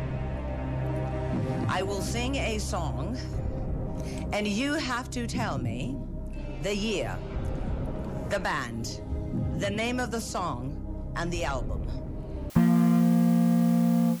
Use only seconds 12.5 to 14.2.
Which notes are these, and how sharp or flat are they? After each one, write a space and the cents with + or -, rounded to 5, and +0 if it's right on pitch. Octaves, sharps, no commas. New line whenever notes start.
F3 -20 A#3 +0